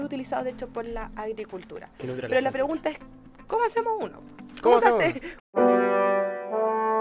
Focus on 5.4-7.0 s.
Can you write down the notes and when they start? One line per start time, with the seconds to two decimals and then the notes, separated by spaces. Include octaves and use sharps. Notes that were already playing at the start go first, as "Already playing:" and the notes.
5.56 G3 B3 F#4 B4 D5
6.50 A3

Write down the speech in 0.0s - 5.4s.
utilizado de hecho por la agricultura. Pero la pregunta es, ¿cómo hacemos uno? ¿Cómo se hacemos hace,